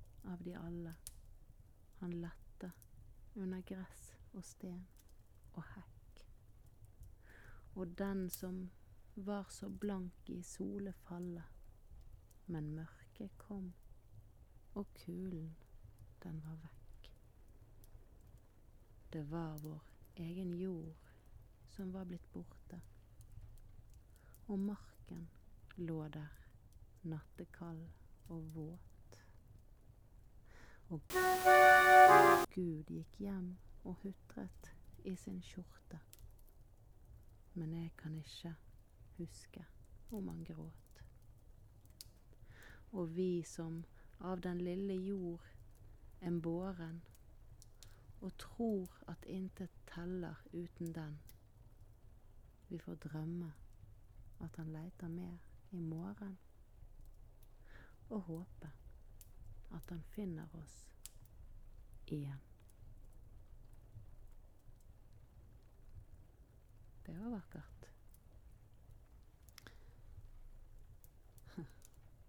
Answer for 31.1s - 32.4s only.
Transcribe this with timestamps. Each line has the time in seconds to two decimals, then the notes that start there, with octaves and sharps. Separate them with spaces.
31.14 F#4
31.46 F#4 D5 F#5
32.07 C#3 G3 F4 G4 G#4